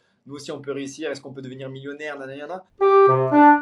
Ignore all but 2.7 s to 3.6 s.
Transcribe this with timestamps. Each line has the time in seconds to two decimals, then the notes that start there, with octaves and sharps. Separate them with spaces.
2.81 G4
3.08 C3
3.31 D4